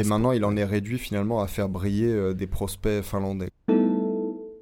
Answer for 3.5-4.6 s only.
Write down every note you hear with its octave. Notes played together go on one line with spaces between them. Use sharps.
G3 A3 B3 D#4 E4 A4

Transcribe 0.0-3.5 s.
Et pour- maintenant, il en est réduit finalement à faire briller euh, des prospects finlandais,